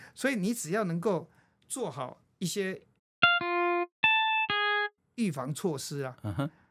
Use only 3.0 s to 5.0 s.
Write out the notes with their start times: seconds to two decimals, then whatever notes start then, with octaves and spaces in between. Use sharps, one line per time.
3.23 F5
3.41 F4
4.04 A5
4.50 G#4